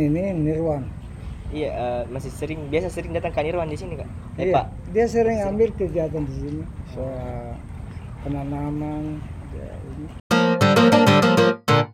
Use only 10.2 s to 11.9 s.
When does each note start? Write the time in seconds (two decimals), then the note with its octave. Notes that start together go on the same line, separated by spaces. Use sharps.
10.31 F3 A#3
10.61 D3 G3
10.76 F3 A#3
10.92 A#3 D4
11.07 D3 G3
11.22 F3 A#3
11.37 F3 A#3
11.68 A#2 D3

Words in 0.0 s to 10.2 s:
ini Nirwan. iya eh, masih sering biasa sering datang kan Irwan di sini Kak. Eh Iya, Pak. dia sering ambil kegiatan di sini soal penanaman. ya, ini.